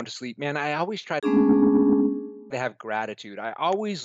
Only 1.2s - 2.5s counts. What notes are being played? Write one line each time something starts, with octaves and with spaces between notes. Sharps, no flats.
G#3 A3 B3 C#4 D4 G#4